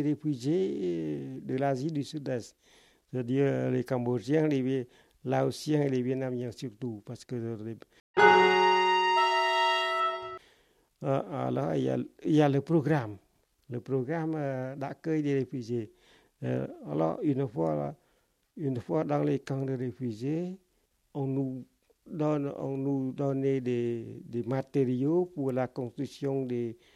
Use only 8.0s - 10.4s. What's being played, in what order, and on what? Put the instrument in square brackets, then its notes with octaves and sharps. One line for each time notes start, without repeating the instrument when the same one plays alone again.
[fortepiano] F#3 G#4 F#6 [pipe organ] A#5
[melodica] E5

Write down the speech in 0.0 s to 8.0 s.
réfugiés de l'Asie du Sud-Est, c'est-à-dire les Cambodgiens, les Laotiens et les Vietnamiens surtout, parce que